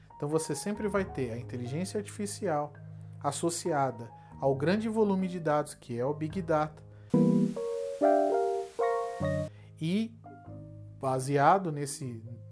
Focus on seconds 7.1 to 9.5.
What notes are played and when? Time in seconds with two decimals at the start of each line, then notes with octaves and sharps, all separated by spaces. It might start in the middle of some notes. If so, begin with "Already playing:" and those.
7.14 E3 G3 A#3 B3 B4
7.56 A#4 C#5
8.01 D4 G4 D5 E5 F5 G5
8.30 G4 A#4 F5
8.79 A#4 C5 F5 C#6 A#6
9.20 F#2 D3 C#5 D#5 A#6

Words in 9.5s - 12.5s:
e baseado nesse